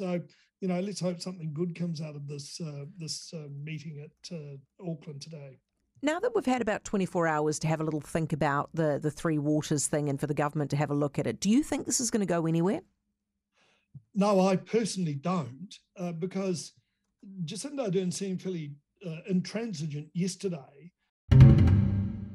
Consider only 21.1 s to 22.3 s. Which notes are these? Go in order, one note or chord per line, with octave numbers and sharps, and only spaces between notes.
C3
A2
D3
F2
G2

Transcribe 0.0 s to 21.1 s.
So, you know, let's hope something good comes out of this uh, this uh, meeting at uh, Auckland today. Now that we've had about 24 hours to have a little think about the, the Three Waters thing and for the government to have a look at it, do you think this is going to go anywhere? No, I personally don't, uh, because Jacinda Ardern seemed fairly uh, intransigent yesterday